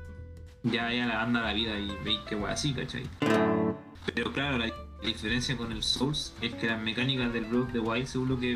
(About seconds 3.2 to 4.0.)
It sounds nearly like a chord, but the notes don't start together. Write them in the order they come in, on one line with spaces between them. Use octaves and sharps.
D3 A2 A3 F#2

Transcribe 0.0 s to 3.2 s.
ya ya la anda la vida y veis que guay así, ¿cachai?